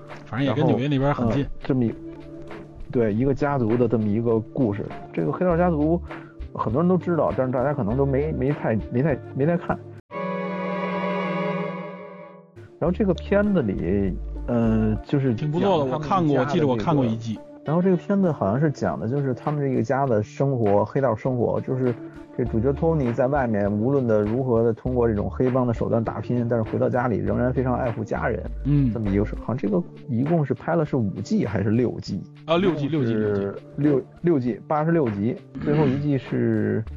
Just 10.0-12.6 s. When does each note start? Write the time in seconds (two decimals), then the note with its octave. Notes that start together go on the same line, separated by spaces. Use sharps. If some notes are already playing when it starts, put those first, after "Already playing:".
10.13 E3 F#3 G#4 B4 C#5 D5